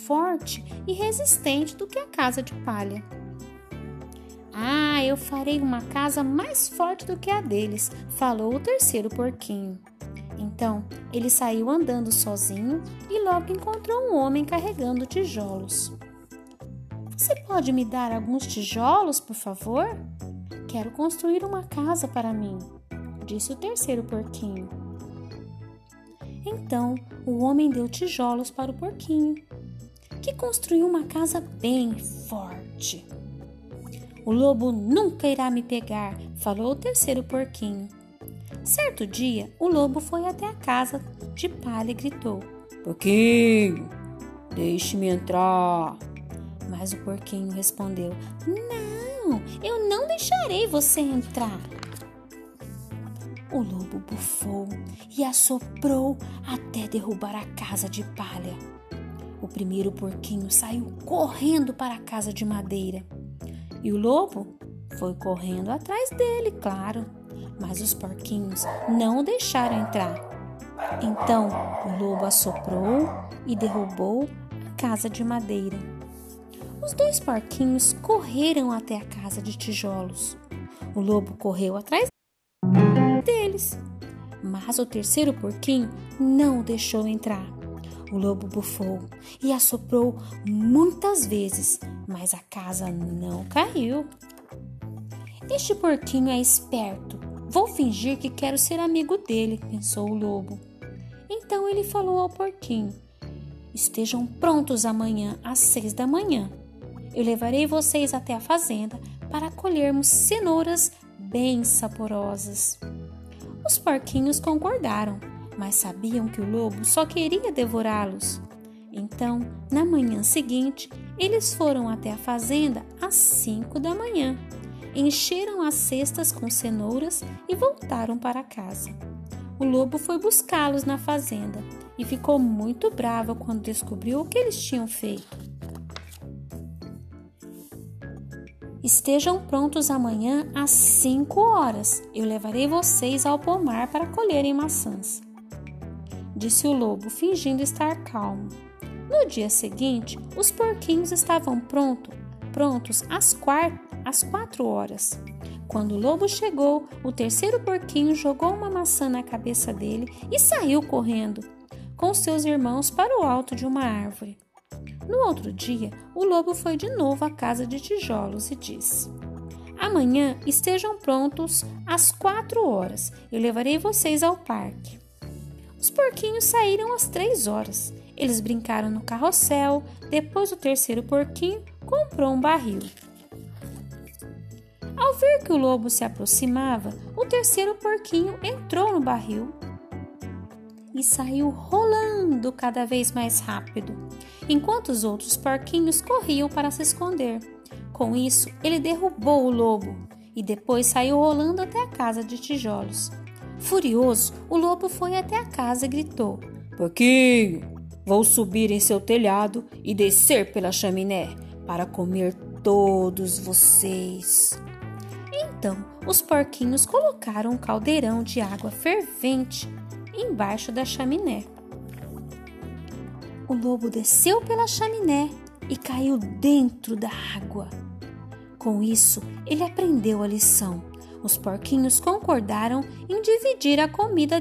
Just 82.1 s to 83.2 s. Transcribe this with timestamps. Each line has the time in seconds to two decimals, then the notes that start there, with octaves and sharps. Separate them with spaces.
82.63 C3 F#3
82.75 C2 E3 G#3
82.96 C4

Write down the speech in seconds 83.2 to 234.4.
deles, mas o terceiro porquinho não o deixou entrar. O lobo bufou e assoprou muitas vezes, mas a casa não caiu. Este porquinho é esperto. Vou fingir que quero ser amigo dele, pensou o lobo. Então ele falou ao porquinho: Estejam prontos amanhã às seis da manhã. Eu levarei vocês até a fazenda para colhermos cenouras bem saborosas. Os porquinhos concordaram, mas sabiam que o lobo só queria devorá-los. Então, na manhã seguinte, eles foram até a fazenda às cinco da manhã, encheram as cestas com cenouras e voltaram para casa. O lobo foi buscá-los na fazenda e ficou muito bravo quando descobriu o que eles tinham feito. Estejam prontos amanhã às 5 horas. Eu levarei vocês ao pomar para colherem maçãs. Disse o lobo, fingindo estar calmo. No dia seguinte, os porquinhos estavam pronto, prontos às, às quatro horas. Quando o lobo chegou, o terceiro porquinho jogou uma maçã na cabeça dele e saiu correndo com seus irmãos para o alto de uma árvore. No outro dia, o lobo foi de novo à casa de tijolos e disse: Amanhã estejam prontos às quatro horas. Eu levarei vocês ao parque. Os porquinhos saíram às três horas. Eles brincaram no carrossel. Depois, o terceiro porquinho comprou um barril. Ao ver que o lobo se aproximava, o terceiro porquinho entrou no barril e saiu rolando cada vez mais rápido, enquanto os outros porquinhos corriam para se esconder. Com isso, ele derrubou o lobo e depois saiu rolando até a casa de tijolos. Furioso, o lobo foi até a casa e gritou: Porquinho, vou subir em seu telhado e descer pela chaminé para comer todos vocês. Então, os porquinhos colocaram um caldeirão de água fervente embaixo da chaminé. O lobo desceu pela chaminé e caiu dentro da água. Com isso, ele aprendeu a lição. Os porquinhos concordaram em dividir a comida